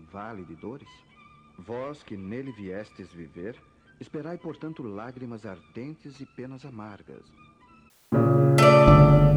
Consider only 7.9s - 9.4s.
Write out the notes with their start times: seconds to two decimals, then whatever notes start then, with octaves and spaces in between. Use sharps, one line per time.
8.12 A#2 C#3
8.58 A3 D5
8.87 G1 D3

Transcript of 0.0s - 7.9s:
vale de dores? Vós que nele viestes viver, esperai, portanto, lágrimas ardentes e penas amargas,